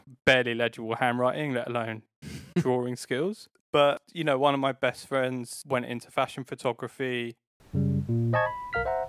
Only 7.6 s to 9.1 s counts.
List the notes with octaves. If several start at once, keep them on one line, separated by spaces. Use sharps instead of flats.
F#2 C#3 G3
A#2
C5 D#5 G#5 A5 C#6 G#6
B5
B1 A#4 F5 F6 B6
C5 E5 F#5 A#5